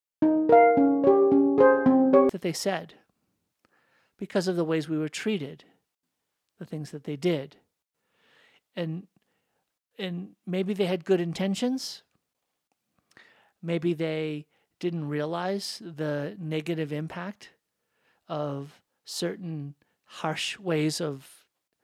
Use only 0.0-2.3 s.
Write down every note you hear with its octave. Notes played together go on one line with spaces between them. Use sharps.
D#4
A#4 F5
C#4
G4 C#5
C#4
G#4 C5
C4
G4 C#5